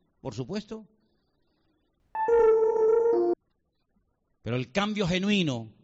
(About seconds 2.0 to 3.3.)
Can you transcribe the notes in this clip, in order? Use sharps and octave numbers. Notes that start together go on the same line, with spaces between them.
A5
A#4
A4
A4
A#4
A4
A#4
A#4
F4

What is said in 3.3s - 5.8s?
Pero el cambio genuino